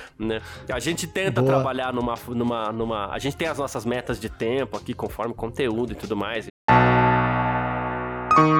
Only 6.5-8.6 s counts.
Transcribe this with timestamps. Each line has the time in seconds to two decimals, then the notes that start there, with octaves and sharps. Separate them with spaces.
6.68 B1 B2 A5
8.31 D#6
8.36 D#3 C#6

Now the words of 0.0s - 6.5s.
né? A gente tenta Boa. trabalhar numa, numa, numa... A gente tem as nossas metas de tempo aqui, conforme conteúdo e tudo mais, a